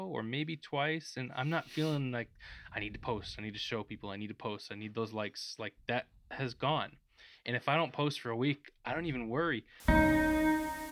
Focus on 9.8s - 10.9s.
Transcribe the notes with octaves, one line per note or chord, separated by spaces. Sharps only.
C#4 D#4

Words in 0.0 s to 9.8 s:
or maybe twice and i'm not feeling like i need to post i need to show people i need to post i need those likes like that has gone and if i don't post for a week i don't even worry.